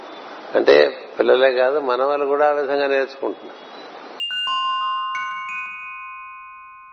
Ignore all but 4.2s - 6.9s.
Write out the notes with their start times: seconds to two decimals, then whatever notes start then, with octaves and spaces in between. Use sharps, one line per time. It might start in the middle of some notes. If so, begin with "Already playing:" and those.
Already playing: F7
4.31 F#6
4.47 C6
4.64 C6
4.81 D#6
4.98 C6
5.15 F#6 C#7
5.31 F#6 C#7
5.49 C6 D#7
5.66 C6 D#7
5.83 C6